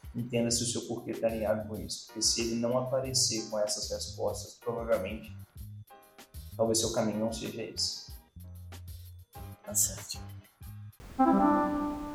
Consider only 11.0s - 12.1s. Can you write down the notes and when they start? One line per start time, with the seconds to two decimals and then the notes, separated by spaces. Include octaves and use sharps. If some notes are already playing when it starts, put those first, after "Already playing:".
11.19 C4
11.26 E4
11.33 G3
11.39 D4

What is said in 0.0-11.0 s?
entenda se o seu porquê está alinhado com isso, porque se ele não aparecer com essas respostas, provavelmente talvez seu caminho não seja esse. Tá certo.